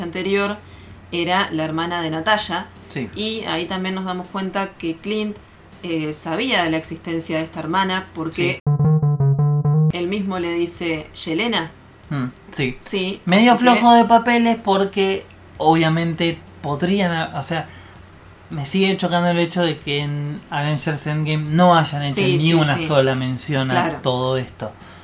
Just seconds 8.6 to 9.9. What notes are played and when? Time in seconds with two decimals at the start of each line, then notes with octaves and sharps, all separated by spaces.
8.67 D3
8.79 D3
8.84 D#3
9.02 D3
9.20 C#3
9.39 D3
9.65 D3
9.74 D#3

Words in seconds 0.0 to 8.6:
anterior era la hermana de Natalia. Sí. Y ahí también nos damos cuenta que Clint eh, sabía de la existencia de esta hermana porque Sí.